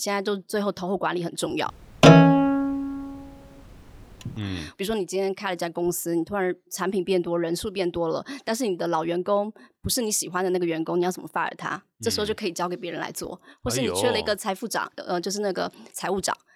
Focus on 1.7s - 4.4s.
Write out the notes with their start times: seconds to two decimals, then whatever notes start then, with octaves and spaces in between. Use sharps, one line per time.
2.03 D#3 E3 C#4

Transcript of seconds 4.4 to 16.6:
嗯，比如说你今天开了一家公司，你突然产品变多，人数变多了，但是你的老员工不是你喜欢的那个员工，你要怎么 fire 他？这时候就可以交给别人来做，或是你缺了一个财富长，呃，就是那个财务长，